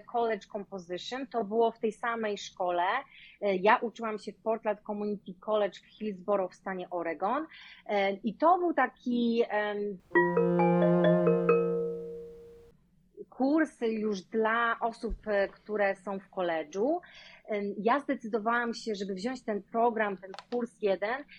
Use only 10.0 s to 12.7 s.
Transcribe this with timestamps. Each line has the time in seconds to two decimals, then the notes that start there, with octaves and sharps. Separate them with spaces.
10.15 F3 F4
10.37 A#4
10.59 G#5
10.82 D#5
11.04 D#5
11.27 A#4
11.49 A#4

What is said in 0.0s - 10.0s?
College Composition, to było w tej samej szkole. E, ja uczyłam się w Portland Community College w Hillsboro w stanie Oregon e, i to był taki